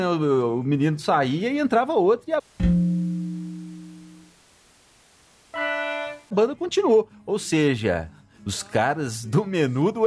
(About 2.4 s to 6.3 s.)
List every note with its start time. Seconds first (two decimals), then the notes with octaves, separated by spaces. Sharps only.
2.60 F3 D#4
5.54 D4 E5 B5 F#6